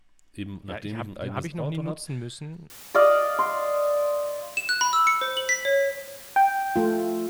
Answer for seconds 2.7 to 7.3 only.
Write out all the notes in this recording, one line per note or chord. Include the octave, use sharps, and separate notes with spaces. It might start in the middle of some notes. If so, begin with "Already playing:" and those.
D5 D#5 F5 D6
C6
E7
F#6
B5
E6
C#7
C5
F#7
B6
C#5
G5
A3 F4